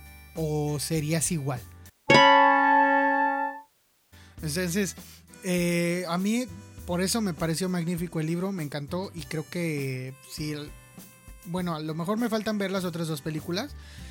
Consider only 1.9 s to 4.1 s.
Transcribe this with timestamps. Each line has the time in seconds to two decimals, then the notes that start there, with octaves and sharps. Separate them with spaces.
2.10 C#4 C#5 A5 B5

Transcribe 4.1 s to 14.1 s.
Entonces, eh, a mí por eso me pareció magnífico el libro, me encantó y creo que sí, bueno, a lo mejor me faltan ver las otras dos películas.